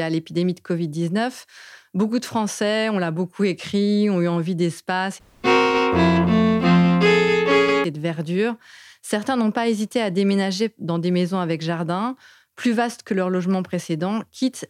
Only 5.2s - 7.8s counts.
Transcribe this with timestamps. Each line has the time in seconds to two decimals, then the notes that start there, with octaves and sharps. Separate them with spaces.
5.44 C4 F#4 A#4
5.92 F2 E4
6.27 A3
6.62 F3 C4
7.01 G#4 A4
7.46 C#4 G#4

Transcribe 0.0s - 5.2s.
à l'épidémie de Covid-19, beaucoup de Français, on l'a beaucoup écrit, ont eu envie d'espace